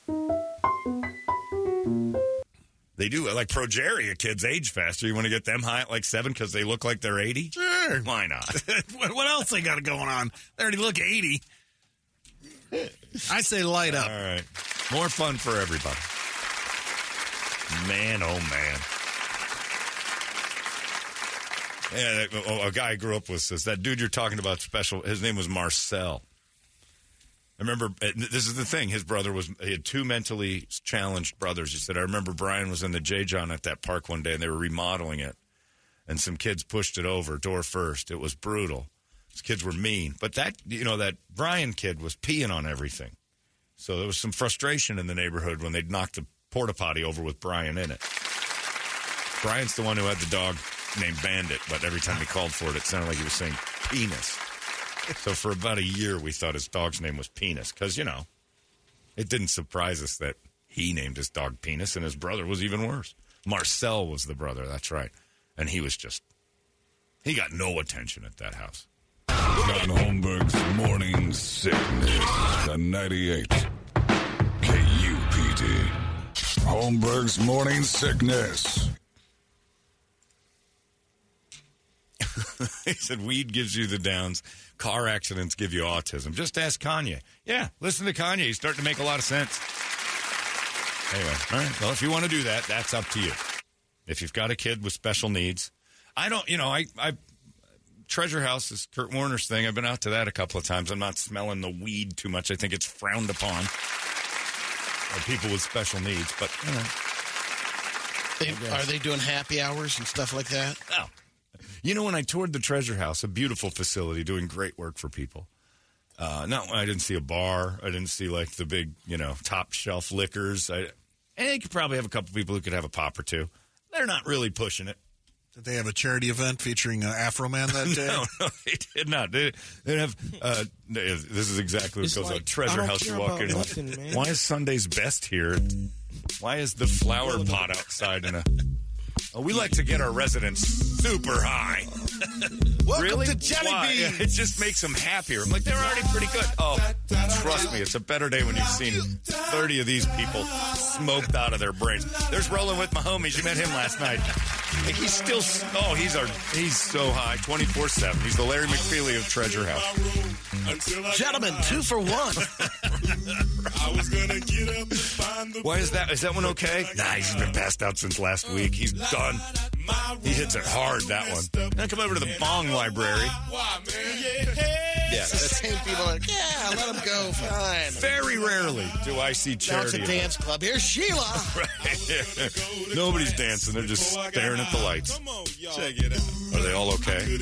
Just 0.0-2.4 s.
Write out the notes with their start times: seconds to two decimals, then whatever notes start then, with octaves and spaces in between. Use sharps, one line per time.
0.08 D#4
0.29 E5
0.64 C6
0.86 B3
1.03 B6
1.28 B5
1.52 G4
1.65 F#4
1.86 A#2
2.14 C5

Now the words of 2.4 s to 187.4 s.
They do like progeria kids age faster. You want to get them high at like seven because they look like they're eighty? Sure. Why not? what what else they got going on? They already look 80. I say light up. All right. more fun for everybody. Man, oh man. Yeah, oh, a guy I grew up with says that dude you're talking about special. His name was Marcel. I remember this is the thing. His brother was he had two mentally challenged brothers. He said I remember Brian was in the J John at that park one day and they were remodeling it, and some kids pushed it over door first. It was brutal. These kids were mean, but that you know that Brian kid was peeing on everything. So there was some frustration in the neighborhood when they'd knocked the porta potty over with Brian in it. Brian's the one who had the dog named Bandit, but every time he ah. called for it, it sounded like he was saying penis. So for about a year, we thought his dog's name was Penis because you know it didn't surprise us that he named his dog Penis, and his brother was even worse. Marcel was the brother. That's right, and he was just he got no attention at that house. John Holmberg's Morning Sickness. The 98. KUPD. Holmberg's Morning Sickness. he said weed gives you the downs, car accidents give you autism. Just ask Kanye. Yeah, listen to Kanye. He's starting to make a lot of sense. Anyway, all right. Well, if you want to do that, that's up to you. If you've got a kid with special needs, I don't. You know, I, I Treasure House is Kurt Warner's thing. I've been out to that a couple of times. I'm not smelling the weed too much. I think it's frowned upon by people with special needs, but you know. They, are they doing happy hours and stuff like that? No. You know, when I toured the Treasure House, a beautiful facility doing great work for people. Uh, no, I didn't see a bar. I didn't see like the big, you know, top shelf liquors. I, and you could probably have a couple people who could have a pop or two. They're not really pushing it. Did they have a charity event featuring uh, Afroman that day? No, no, they did not. They, they have. Uh, this is exactly what It's goes on. Treasure House. care You walk in. nothing, man. Why is Sunday's best here? Why is the flower pot outside in a? Oh, we like to get our residents super high. Welcome really? to Jelly Why? Beans. It just makes them happier. I'm like, they're already pretty good. Oh, trust me, it's a better day when you've seen 30 of these people smoked out of their brains. There's rolling with my homies. You met him last night. Like he's still, oh, he's our, he's so high, 24 7. He's the Larry McFeely of Treasure House. Gentlemen, two for one. Why is that? Is that one okay? Nah, he's been passed out since last week. He's done. He hits it hard, that one. Now come over to the Bong Library. Yeah, It's the that's same people. Are, yeah, let them go. Fine. very rarely do I see Now it's a dance club. Here's Sheila. Right. Nobody's dancing. They're just staring at the lights. Come on, y'all. Check it out. Are they all okay?